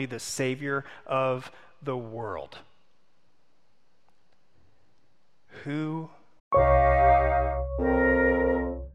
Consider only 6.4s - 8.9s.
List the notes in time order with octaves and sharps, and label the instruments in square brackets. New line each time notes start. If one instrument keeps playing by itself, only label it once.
[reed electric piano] C2 C#5 C#6 [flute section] D#4 G4 F5
[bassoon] F2 [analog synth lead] C4 [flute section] A#4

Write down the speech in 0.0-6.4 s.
the Savior of the world. Who